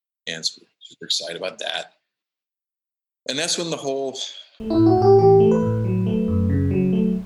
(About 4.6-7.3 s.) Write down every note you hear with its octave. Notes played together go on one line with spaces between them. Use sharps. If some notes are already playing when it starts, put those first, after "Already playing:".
Already playing: A3
A2 E4
F#4
A2 G4
E3 G4
A3
B4
A2
F#3
A3
F#2
C#3
F#3
A3